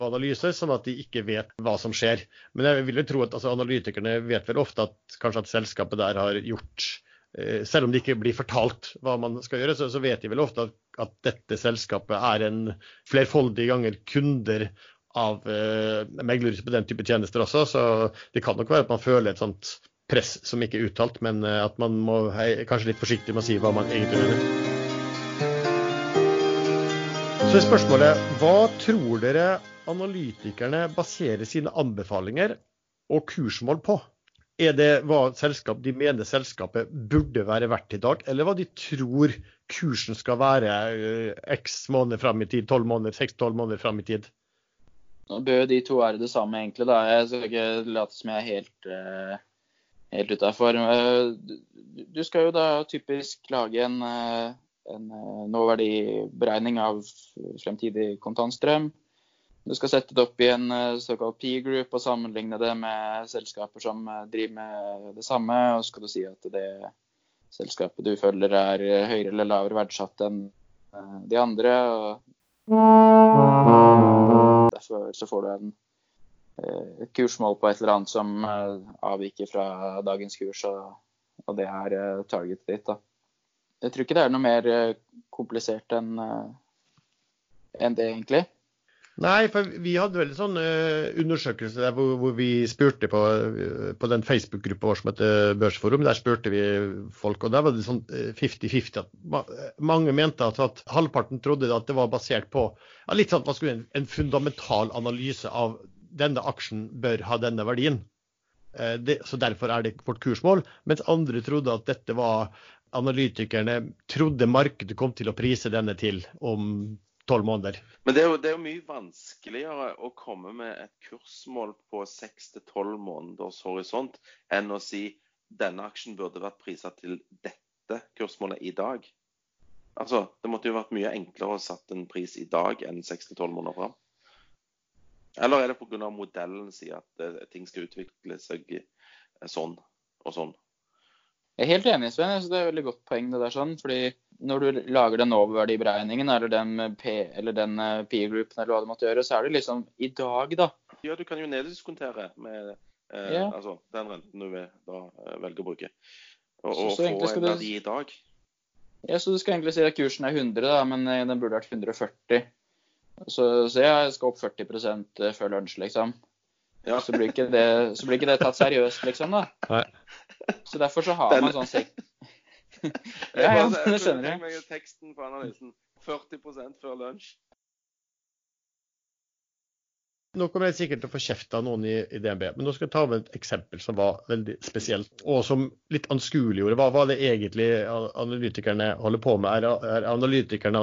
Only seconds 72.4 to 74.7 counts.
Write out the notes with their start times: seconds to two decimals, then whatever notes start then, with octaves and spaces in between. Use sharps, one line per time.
72.70 A3
73.33 C#3
73.65 A#2
73.96 A2
74.27 A#2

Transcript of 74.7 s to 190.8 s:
Derfor så får du en, kursmål på et eller annet som avviker fra dagens kurs, og, det er targetet ditt. da. Jeg tror ikke det er noe mer komplisert enn det, egentlig. Nei, for vi hadde vel en sånn undersøkelse der hvor, hvor, vi spurte på, på den Facebook-gruppa vår som heter Børsforum. Der spurte vi folk, og der var det sånn 50-50. at mange mente at, at, halvparten trodde at det var basert på ja, litt sånn en, en fundamental analyse av denne aksjen bør ha denne verdien. Uh, det, så derfor er det vårt kursmål. Mens andre trodde at dette var analytikerne trodde markedet kom til å prise denne til om tolv måneder. Men det er, jo, det er, jo, mye vanskeligere å komme med et kursmål på seks til tolv måneders horisont enn å si denne aksjen burde vært priset til dette kursmålet i dag. Altså, Det måtte jo vært mye enklere å satt en pris i dag enn seks til tolv måneder fram. Eller er det pga. modellen sier at uh, ting skal utvikle seg uh, sånn og sånn? Jeg er helt enig, Sven. Jeg synes det er et veldig godt poeng. det der sånn, fordi Når du lager den oververdiberegningen eller den, P, eller den eh, P-groupen, eller hva du måtte gjøre, så er det liksom i dag, da. Ja, du kan jo neddiskontere med eh, ja. altså, den renten du vil da eh, velge å bruke. Og, så, så og få en verdi i dag. Ja, så du skal egentlig si at kursen er 100, da, men eh, den burde vært 140. Så, så jeg skal opp 40% før lunsj, liksom. Ja. Så, blir ikke det, så blir ikke det tatt seriøst, liksom. da. Nei. Så derfor så har Den... man sånn sek... ja, ja, det skjønner jeg. Teksten på analysen. 40% før lunsj. Nå kommer jeg sikkert til å få kjeft av noen i, i, DNB, men nå skal jeg ta med et eksempel som var veldig spesielt, og som litt anskueliggjorde hva, hva det egentlig analytikerne holder på med. Er, er analytikerne